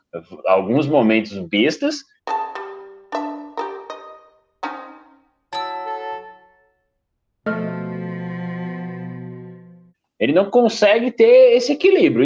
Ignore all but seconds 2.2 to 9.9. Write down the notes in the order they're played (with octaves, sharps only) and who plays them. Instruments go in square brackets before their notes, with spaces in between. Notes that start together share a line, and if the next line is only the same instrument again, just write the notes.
[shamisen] C#3 F4 A5
G3
D4 E5
G4 A4 A#4
D#5
C4 C#4 D#4
[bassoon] F#3 [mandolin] E4 E6 [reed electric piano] A5
[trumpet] A4
[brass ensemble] B2 [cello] F3 [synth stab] A3 [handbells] D#5 F6